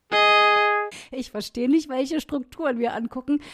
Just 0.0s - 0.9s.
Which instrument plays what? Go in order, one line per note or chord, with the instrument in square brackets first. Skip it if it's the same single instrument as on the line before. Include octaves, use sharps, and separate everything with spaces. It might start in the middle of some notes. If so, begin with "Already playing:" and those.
[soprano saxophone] G#4 [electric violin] D#5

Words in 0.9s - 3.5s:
Ich verstehe nicht, welche Strukturen wir angucken.